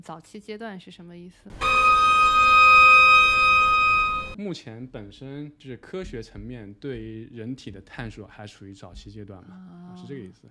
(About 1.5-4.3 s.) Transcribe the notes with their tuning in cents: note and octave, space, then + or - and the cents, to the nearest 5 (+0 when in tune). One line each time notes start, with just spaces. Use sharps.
C5 +0 D#6 +10